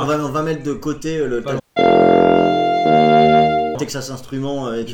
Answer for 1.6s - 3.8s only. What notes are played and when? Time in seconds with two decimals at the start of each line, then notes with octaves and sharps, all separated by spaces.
1.77 F1 F5
2.85 D#2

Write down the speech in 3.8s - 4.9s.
Texas Instruments avec.